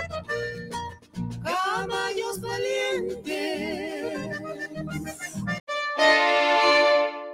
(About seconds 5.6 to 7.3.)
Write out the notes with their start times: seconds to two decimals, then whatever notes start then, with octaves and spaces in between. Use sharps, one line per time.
5.69 D5
5.98 D4 F4 A4 D#5
6.60 D5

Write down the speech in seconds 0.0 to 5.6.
caballos valientes,